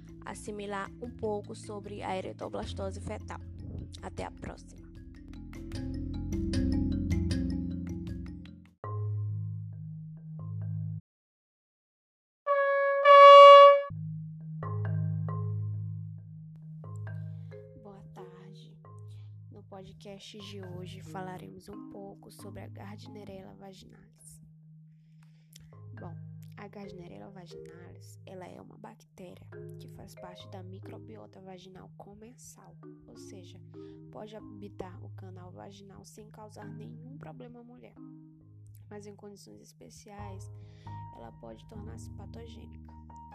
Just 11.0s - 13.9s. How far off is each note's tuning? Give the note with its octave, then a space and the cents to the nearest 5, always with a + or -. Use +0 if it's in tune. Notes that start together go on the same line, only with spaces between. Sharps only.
C#5 +10
C#5 +30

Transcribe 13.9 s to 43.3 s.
Podcast de hoje falaremos um pouco sobre a Gardnerella vaginalis. Bom, a Gardnerella vaginalis, ela é uma bactéria que faz parte da microbiota vaginal comensal, ou seja, pode habitar o canal vaginal sem causar nenhum problema à mulher. Mas em condições especiais, ela pode tornar-se patogênica.